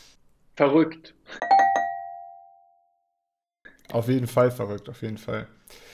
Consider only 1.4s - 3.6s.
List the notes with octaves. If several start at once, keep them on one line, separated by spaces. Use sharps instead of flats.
F5
G5
F5
F5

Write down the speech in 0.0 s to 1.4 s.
Verrückt.